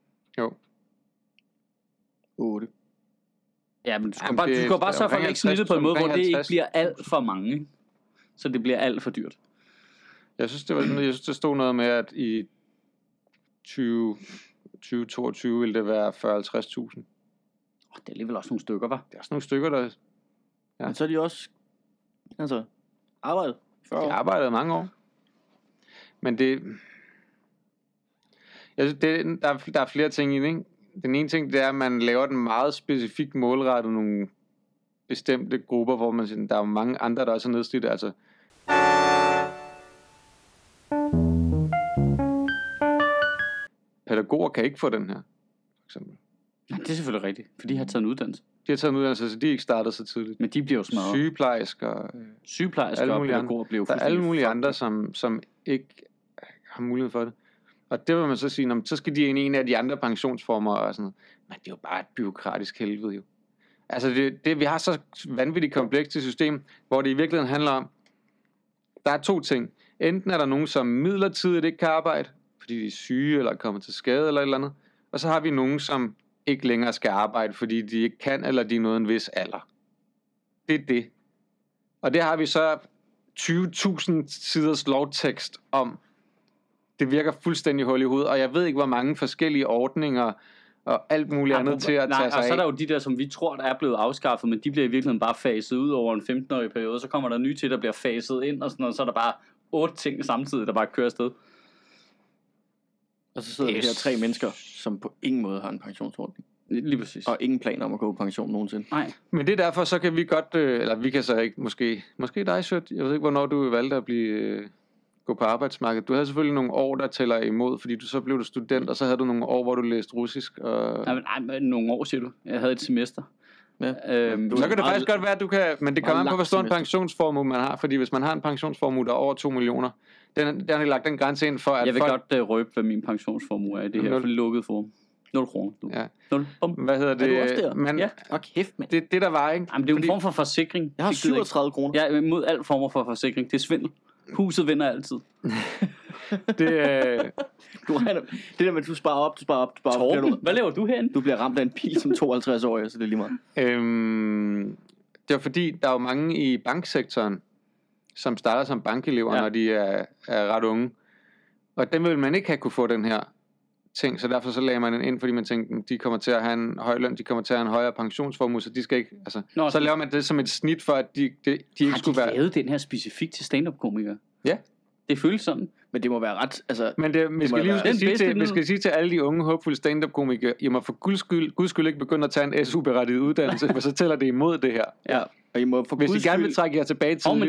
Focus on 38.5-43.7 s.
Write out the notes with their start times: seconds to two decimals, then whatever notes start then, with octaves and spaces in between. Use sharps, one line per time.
38.69 F#2 D3 F#3 D4 A5
40.92 D4
41.13 E2
41.52 D#3
41.73 F5
41.97 C#2
42.19 C#4
42.48 G6
42.82 D4
43.00 D5
43.22 F#6
43.39 G#6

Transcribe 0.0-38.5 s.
jo. 8. Ja, men du skal Jamen, bare, det du skal bare sørge for at lægge snittet på en 50, måde, hvor det ikke bliver alt for mange? Så det bliver alt for dyrt. Jeg synes, det var, jeg synes, der stod noget med, at i 20, 2022 ville det være 40-50.000. Oh, det er alligevel også nogle stykker, var. Det er sådan nogle stykker, der Ja. Men så er de også altså, arbejdet 40 de arbejdede mange år. Men det... Jeg synes, det, der, er, der er flere ting i det, ikke? Den ene ting, det er, at man laver den meget specifikt målrettet nogle bestemte grupper, hvor man siger, der er mange andre, der også er nedslidte. Altså,